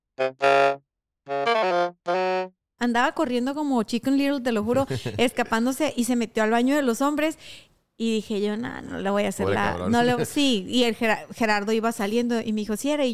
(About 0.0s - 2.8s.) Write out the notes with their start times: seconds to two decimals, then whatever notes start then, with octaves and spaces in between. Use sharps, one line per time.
0.19 C3
0.42 C#3
1.29 C#3
1.46 A#3
1.54 A3
1.63 F#3
1.71 F3
2.07 F3
2.15 F#3